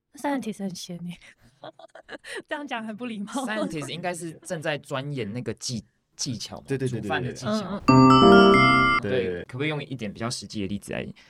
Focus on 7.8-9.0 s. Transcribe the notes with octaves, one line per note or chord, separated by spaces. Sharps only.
C3 D6
E6
G3 A#3 E4
F6
C3 C7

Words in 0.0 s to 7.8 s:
Scientist 很闲呢，这样讲很不礼貌。Scientist 应该是正在钻研那个技 技巧，对对对，煮饭的技巧。